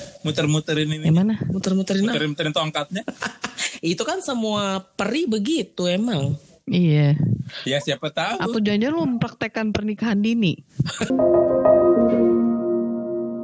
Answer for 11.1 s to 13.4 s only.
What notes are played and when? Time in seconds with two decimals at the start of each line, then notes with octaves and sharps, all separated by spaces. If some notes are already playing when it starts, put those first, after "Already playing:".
Already playing: C4 F4
11.19 D#5
11.34 D#5
11.50 C5
11.65 D#5
11.81 F4
11.96 A#3
12.12 A#3